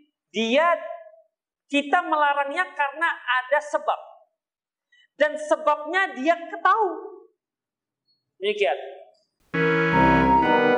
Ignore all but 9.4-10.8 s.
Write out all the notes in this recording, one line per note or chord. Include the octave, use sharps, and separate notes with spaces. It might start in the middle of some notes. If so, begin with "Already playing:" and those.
E3 C#4 A#4
C2 A#5
B2 D#3 G3 B3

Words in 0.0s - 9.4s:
dia kita melarangnya karena ada sebab. Dan sebabnya dia ketahui. Demikian.